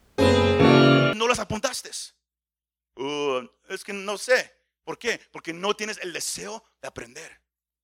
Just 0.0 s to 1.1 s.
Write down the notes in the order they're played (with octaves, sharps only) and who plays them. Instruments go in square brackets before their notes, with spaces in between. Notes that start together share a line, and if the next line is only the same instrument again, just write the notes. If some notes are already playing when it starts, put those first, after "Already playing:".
[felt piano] F#1 B3 E7 [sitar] C4 G#4
[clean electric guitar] C#3 [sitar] E3 [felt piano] A#3 F#4 A4 [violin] D5 F6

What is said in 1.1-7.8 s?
no las apuntaste? Uh, es que no sé. ¿Por qué? Porque no tienes el deseo de aprender.